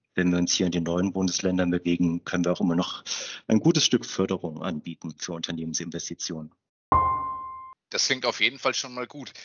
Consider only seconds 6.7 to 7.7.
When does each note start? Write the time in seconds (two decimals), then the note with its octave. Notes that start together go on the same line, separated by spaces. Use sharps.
6.92 C6